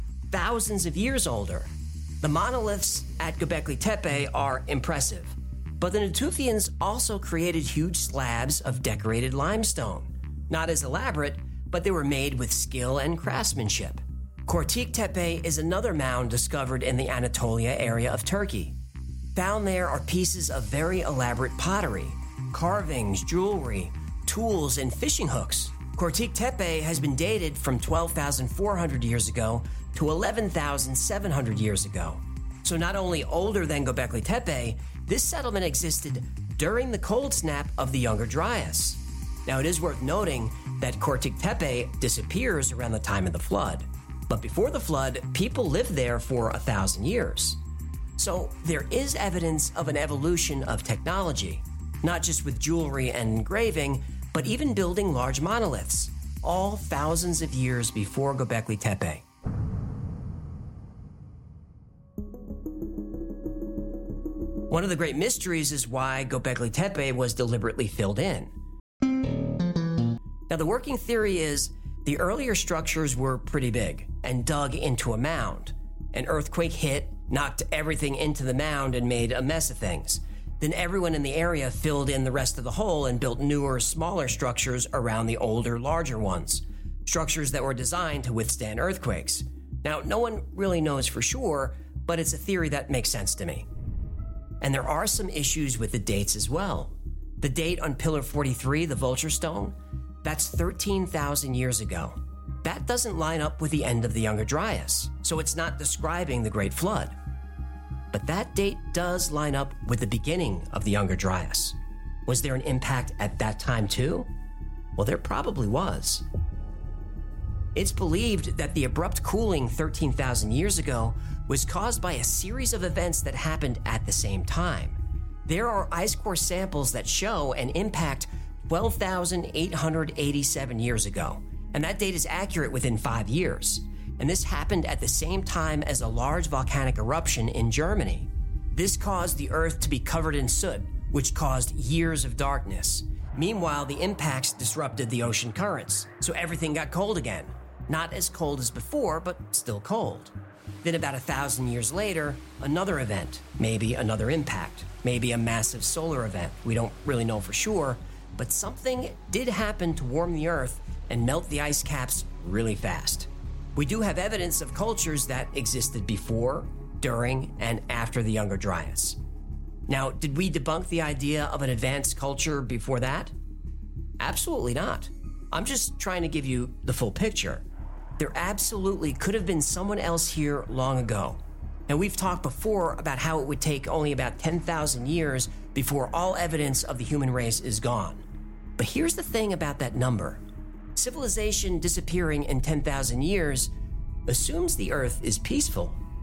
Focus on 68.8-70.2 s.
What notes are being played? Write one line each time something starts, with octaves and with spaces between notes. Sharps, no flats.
C4
D#1
F3
E3
A#2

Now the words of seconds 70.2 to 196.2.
Now, the working theory is the earlier structures were pretty big and dug into a mound. An earthquake hit, knocked everything into the mound, and made a mess of things. Then everyone in the area filled in the rest of the hole and built newer, smaller structures around the older, larger ones. Structures that were designed to withstand earthquakes. Now, no one really knows for sure, but it's a theory that makes sense to me. And there are some issues with the dates as well. The date on Pillar 43, the Vulture Stone, that's 13,000 years ago. That doesn't line up with the end of the Younger Dryas, so it's not describing the Great Flood. But that date does line up with the beginning of the Younger Dryas. Was there an impact at that time too? Well, there probably was. It's believed that the abrupt cooling 13,000 years ago was caused by a series of events that happened at the same time. There are ice core samples that show an impact 12,887 years ago, and that date is accurate within five years. And this happened at the same time as a large volcanic eruption in Germany. This caused the Earth to be covered in soot, which caused years of darkness. Meanwhile, the impacts disrupted the ocean currents, so everything got cold again. Not as cold as before, but still cold. Then, about a thousand years later, another event, maybe another impact, maybe a massive solar event. We don't really know for sure, but something did happen to warm the Earth and melt the ice caps really fast. We do have evidence of cultures that existed before, during, and after the Younger Dryas. Now, did we debunk the idea of an advanced culture before that? Absolutely not. I'm just trying to give you the full picture. There absolutely could have been someone else here long ago. And we've talked before about how it would take only about 10,000 years before all evidence of the human race is gone. But here's the thing about that number civilization disappearing in 10,000 years assumes the Earth is peaceful.